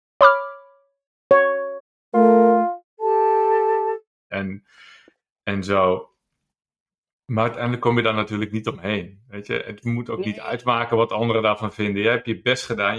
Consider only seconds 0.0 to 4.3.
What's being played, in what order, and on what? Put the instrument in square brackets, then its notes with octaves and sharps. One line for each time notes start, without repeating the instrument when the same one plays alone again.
[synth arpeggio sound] C#5 B5 D6 F6
[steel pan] C#5
[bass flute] A3 [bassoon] F4 [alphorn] A#4
[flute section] G4 A4 A5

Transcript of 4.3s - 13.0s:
En, en zo. Maar uiteindelijk kom je daar natuurlijk niet omheen. Weet je? Het moet ook niet uitmaken wat anderen daarvan vinden. Jij hebt je best gedaan.